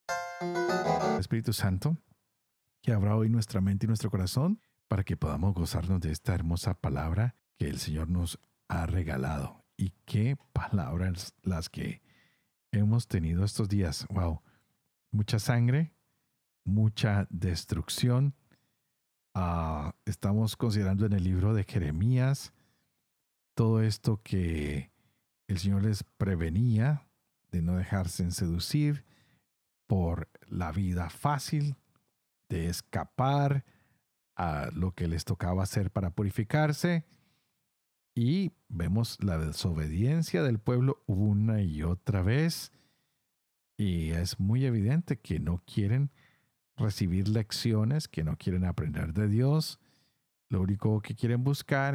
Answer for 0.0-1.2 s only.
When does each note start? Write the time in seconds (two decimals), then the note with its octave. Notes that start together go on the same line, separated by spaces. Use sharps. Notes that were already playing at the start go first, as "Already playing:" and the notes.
0.09 C5 F5 A5
0.41 F3
0.55 F3 B4
0.69 A#1 F#3 D#5 F#5 A5
0.84 D#2 E3 G#3 B3 C4
1.00 A2 D#3 F#3 D4 D#4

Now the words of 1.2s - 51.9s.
Espíritu Santo que abra hoy nuestra mente y nuestro corazón para que podamos gozarnos de esta hermosa palabra que el Señor nos ha regalado. Y qué palabras las que hemos tenido estos días. Wow, mucha sangre, mucha destrucción. Ah, estamos considerando en el libro de Jeremías todo esto que el Señor les prevenía de no dejarse seducir por la vida fácil, de escapar a lo que les tocaba hacer para purificarse. Y vemos la desobediencia del pueblo una y otra vez. Y es muy evidente que no quieren recibir lecciones, que no quieren aprender de Dios, lo único que quieren buscar